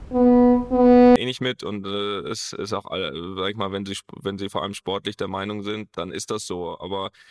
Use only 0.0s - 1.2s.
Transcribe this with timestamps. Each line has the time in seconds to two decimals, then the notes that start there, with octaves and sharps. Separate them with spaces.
0.13 B3
0.72 B3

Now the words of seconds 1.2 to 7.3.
eh nicht mit und äh, es ist auch, sag ich mal, wenn sie, wenn sie vor allem sportlich der Meinung sind, dann ist das so. Aber